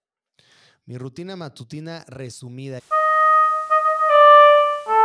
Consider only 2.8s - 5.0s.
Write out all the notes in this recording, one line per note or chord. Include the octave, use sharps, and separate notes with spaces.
D#5
D#5
D#5
D#5
D5
A4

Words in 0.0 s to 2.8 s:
Mi rutina matutina resumida.